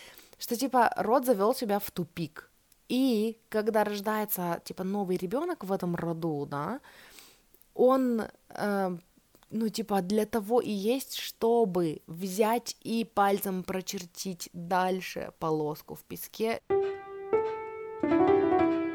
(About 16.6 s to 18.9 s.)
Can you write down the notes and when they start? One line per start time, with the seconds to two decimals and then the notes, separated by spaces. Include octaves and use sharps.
16.70 G4
17.33 A4
18.03 D4
18.11 E4
18.19 F#4
18.27 G4
18.43 E4
18.51 F#4
18.59 E4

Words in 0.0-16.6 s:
Что типа род завел себя в тупик. И когда рождается типа новый ребенок в этом роду, да, он э, ну, типа, для того и есть, чтобы взять и пальцем прочертить дальше полоску в песке,